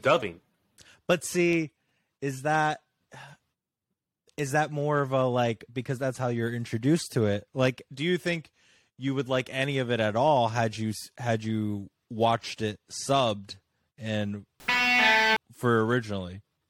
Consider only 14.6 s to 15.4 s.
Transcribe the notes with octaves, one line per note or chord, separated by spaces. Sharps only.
B3
A3